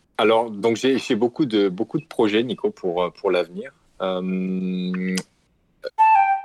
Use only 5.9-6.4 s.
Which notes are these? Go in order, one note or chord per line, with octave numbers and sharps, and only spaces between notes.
A5
G5